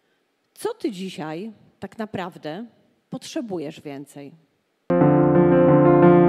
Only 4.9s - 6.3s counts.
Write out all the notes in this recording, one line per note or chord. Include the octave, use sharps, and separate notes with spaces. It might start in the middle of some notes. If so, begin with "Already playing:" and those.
Already playing: F3 C4 F4
D3
F4
F3
C4
D3
F4
F3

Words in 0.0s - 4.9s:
Co ty dzisiaj tak naprawdę potrzebujesz więcej.